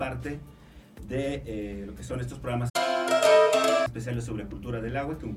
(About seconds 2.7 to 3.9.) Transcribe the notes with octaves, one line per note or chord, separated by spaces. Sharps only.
C4 E4 F4
A#4 E5
G3 A4 A#4 D#5
A3 C4 E5
E4 D5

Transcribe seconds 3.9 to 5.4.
especiales sobre cultura del agua, que como